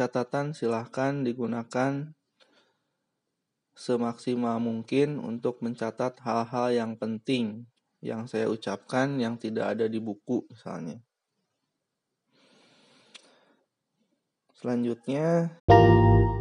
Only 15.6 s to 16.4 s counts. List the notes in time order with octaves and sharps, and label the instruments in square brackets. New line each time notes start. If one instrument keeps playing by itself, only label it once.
[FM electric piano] G#1 E3 A#3 F4 G4 A#5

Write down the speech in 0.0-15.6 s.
catatan silahkan digunakan semaksimal mungkin untuk mencatat hal-hal yang penting yang saya ucapkan yang tidak ada di buku misalnya. Selanjutnya,